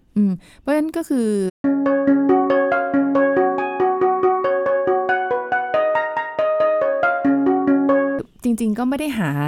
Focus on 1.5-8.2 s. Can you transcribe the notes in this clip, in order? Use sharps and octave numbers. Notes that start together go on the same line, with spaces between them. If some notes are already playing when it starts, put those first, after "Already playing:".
C#4
C#5
C#4
F#4
C#5
F5
C#4
C#5
F#4
G#5
F#4
F#4
F#4
C#5
C#5
F#4
F#5
B4
F#5
D#5
A#5
A#5
D#5
D#5
C#5
F5
C#4
F#4
C#4
C#5